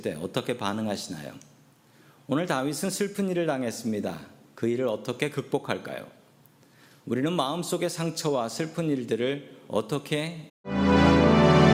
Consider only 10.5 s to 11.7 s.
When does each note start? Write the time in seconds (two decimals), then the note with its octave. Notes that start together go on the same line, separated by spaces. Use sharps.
10.64 E2 C#3 G3 B4
11.07 E2 D3 F#3 A3 D5